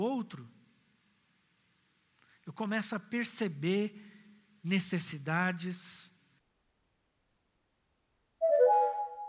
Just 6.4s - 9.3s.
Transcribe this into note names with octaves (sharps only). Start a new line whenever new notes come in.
E5
D5
B4
G#5